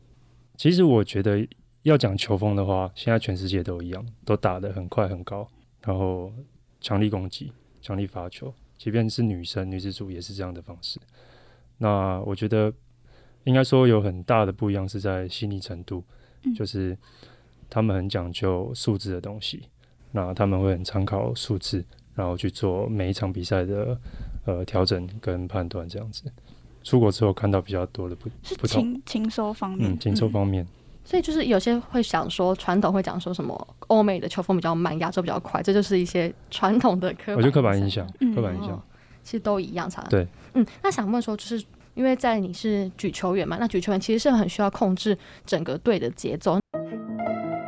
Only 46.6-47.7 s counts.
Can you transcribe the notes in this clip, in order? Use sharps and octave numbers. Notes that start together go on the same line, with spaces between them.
E3 D#5
A3
A2
F5
A2 E5
E3
F5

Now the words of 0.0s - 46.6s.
其实我觉得要讲球风的话，现在全世界都一样，都打得很快很高，然后强力攻击、强力发球，即便是女生女子组也是这样的方式。那我觉得。应该说有很大的不一样是在细腻程度，就是他们很讲究数字的东西，那他们会很参考数字，然后去做每一场比赛的呃调整跟判断这样子。出国之后看到比较多的不不同，情情收方面，嗯，情收方面。所以就是有些会想说传统会讲说什么欧美的球风比较慢，亚洲比较快，这就是一些传统的刻，我觉得刻板印象，刻板印象其实都一样，差对，嗯，那想问说就是。因为在你是举球员嘛，那举球员其实是很需要控制整个队的节奏。